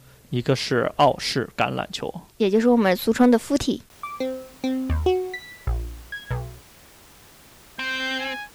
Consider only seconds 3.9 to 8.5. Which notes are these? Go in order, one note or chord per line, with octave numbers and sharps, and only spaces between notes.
D6
C4
C4
D#2
F#4
B6
A#1
G#6
B1
C4 G6
G#5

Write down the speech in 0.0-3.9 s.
一个是澳式橄榄球。也就是我们俗称的 footy。